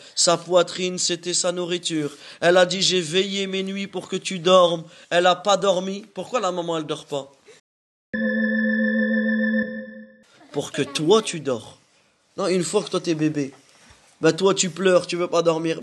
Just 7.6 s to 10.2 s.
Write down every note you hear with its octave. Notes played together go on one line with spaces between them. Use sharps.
A3 C5 A6